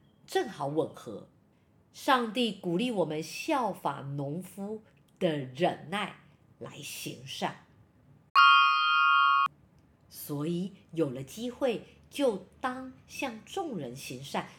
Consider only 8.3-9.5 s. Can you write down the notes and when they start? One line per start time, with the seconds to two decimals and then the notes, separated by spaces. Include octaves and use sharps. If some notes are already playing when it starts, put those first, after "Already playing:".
8.36 C#6 D#6 F6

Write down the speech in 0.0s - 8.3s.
正好吻合。上帝鼓励我们效法农夫的忍耐来行善。